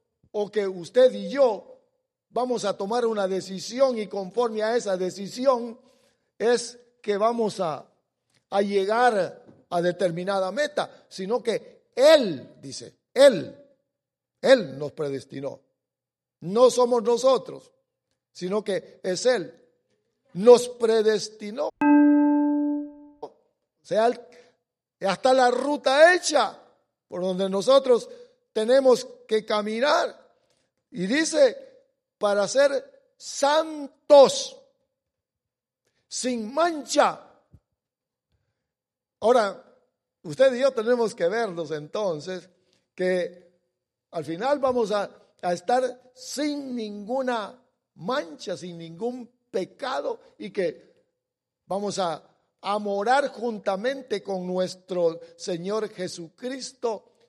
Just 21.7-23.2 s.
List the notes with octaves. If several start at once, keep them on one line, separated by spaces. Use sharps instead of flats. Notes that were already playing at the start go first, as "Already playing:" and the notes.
D4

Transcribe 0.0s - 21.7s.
o que usted y yo vamos a tomar una decisión y conforme a esa decisión es que vamos a, a llegar a determinada meta, sino que Él, dice, Él, Él nos predestinó. No somos nosotros, sino que es Él. Nos predestinó.